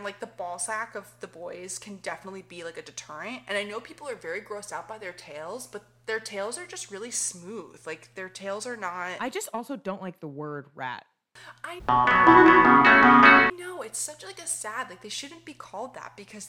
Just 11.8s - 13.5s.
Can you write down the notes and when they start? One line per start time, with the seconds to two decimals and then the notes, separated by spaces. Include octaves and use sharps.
11.89 B2
12.07 F#3 B3
12.27 B2 E4
12.36 F#4
12.44 F#3 B3 E4
12.65 C#3 B3
12.85 A3 C#4 F#4
13.03 C#3 B3
13.23 A3 C#4 F#4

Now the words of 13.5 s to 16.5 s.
know it's such like a sad like they shouldn't be called that because